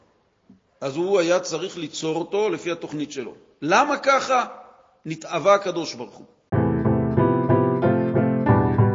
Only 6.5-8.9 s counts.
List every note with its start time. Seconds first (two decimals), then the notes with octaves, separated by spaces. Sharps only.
6.52 E2 C3 E3 A3
6.85 E2 C3 E3 A3
7.17 C3 F3 B3 E4 G4
7.49 C3 F3 B3 E4 G4
7.82 C3 F3 A3 C4 F4
8.14 C3 F3 A3 C4 F4
8.46 E2 B2 G3 D4
8.78 B2 G3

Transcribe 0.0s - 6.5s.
אז הוא היה צריך ליצור אותו לפי התוכנית שלו. למה ככה נתאווה הקדוש ברוך הוא?